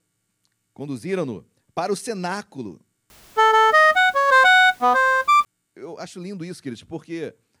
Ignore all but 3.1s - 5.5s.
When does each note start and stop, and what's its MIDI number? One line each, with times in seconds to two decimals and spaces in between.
3.37 3.51 69
3.53 3.70 69
3.73 3.90 75
3.96 4.09 78
4.15 4.30 73
4.31 4.43 72
4.44 4.69 78
4.82 4.93 59
4.94 5.21 72
5.28 5.40 86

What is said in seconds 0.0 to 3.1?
conduziram-no para o cenáculo.